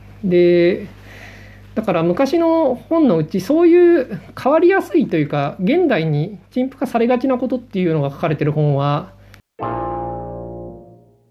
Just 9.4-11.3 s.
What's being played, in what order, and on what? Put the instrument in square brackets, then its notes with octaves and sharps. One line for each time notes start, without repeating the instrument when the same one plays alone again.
[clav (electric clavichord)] A#1 A#2 F3 E4 A4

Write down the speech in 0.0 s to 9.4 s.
で、だから昔の本のうちそういう変わりやすいというか、現代に陳腐化されがちなことっていうのが書かれてる本は、